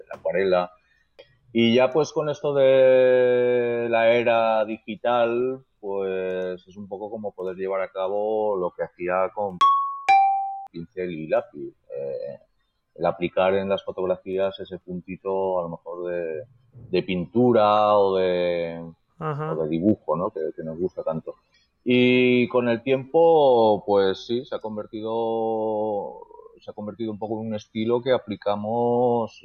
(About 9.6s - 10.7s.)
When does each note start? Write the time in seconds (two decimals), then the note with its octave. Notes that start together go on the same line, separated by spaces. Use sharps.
9.61 C#6
10.09 G5